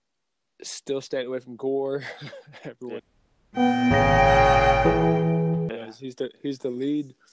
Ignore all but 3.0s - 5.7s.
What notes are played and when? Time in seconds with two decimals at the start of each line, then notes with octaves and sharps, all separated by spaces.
3.57 A#2 B3 G5
3.91 G#1 C#3 A#6
4.85 E3 G#4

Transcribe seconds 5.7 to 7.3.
Yeah. knows he's the he's the lead